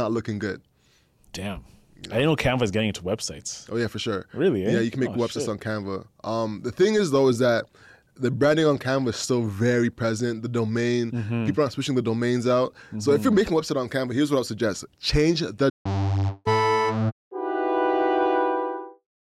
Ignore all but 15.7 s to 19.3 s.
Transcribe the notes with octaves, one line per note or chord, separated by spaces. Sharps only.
G2
A2 A4 B5
D#4 E4 F#4 G4 B4